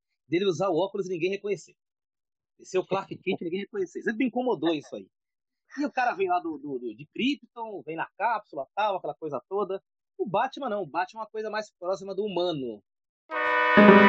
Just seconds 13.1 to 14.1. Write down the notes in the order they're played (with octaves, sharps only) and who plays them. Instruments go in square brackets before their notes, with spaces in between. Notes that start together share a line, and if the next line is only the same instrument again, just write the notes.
[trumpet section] D#4 F#4 B4 D5
[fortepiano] G#3
G3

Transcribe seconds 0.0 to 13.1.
dele usar o óculos e ninguém reconhecer. Ser o Clark Kent ninguém reconhecer. Sempre me incomodou isso aí. E o cara vem lá do, do, do de Krypton, vem na cápsula, tal, aquela coisa toda. O Batman não. O Batman é uma coisa mais próxima do humano